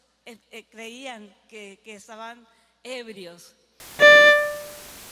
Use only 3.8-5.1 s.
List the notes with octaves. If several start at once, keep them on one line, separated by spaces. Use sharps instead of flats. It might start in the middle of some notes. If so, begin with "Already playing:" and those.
D5